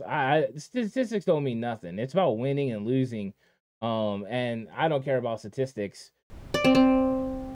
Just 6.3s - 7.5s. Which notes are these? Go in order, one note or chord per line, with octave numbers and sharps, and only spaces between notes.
D5
C4
C4